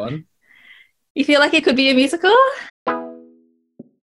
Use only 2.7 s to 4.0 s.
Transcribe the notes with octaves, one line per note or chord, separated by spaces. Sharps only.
B3 E4 G#4 B4